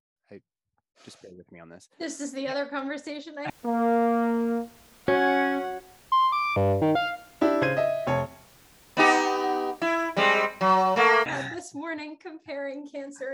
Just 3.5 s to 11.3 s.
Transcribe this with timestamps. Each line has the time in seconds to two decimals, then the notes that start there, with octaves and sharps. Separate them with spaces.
3.65 A#3
5.08 C#4 F#4 C#5 F#5
6.12 C6
6.32 D6
6.56 G2
6.81 D#3
6.95 F5
7.41 D4 E4 G4
7.61 C#3 C5 G#6 D#7
7.77 D#5 E5
8.07 F1 C#5 A5
8.97 B3 D#4 G4
9.82 E4
10.17 G3 G#3 C4
10.61 F#3
10.96 A3 A#3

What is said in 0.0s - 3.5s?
I just bear with me on this. This is the other conversation I